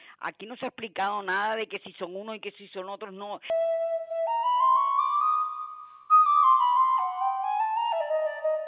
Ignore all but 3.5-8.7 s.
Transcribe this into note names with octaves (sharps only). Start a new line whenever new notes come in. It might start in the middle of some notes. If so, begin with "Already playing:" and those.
Already playing: E5
E5
A#5
B5
C6
C#6
D6
D#6
D#6
D6
C6
B5
C6
F#5
G5
G#5
A5
A#5
E5
D5
D#5
D5
D#5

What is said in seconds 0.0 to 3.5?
Aquí no se ha explicado nada de que si son unos y que si son otros, no.